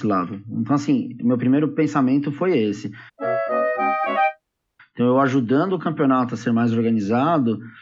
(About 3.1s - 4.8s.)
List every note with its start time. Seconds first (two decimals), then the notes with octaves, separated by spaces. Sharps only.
3.19 B2 A#3 C#4 C#5 E5
3.48 B2 A#3 C#4 B4 D#5
3.77 B2 G#3 C#4 D#5 G5
4.00 G5
4.06 B2 G#3 C#4 C#5 E5
4.15 D#5 G5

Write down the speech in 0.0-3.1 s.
lado. Então, assim, meu primeiro pensamento foi esse.